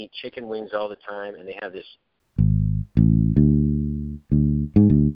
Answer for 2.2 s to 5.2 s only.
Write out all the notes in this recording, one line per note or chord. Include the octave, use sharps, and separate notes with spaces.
G#1
A1
D2
D2
G#2
D2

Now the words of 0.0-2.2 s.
eat chicken wings all the time, and they have this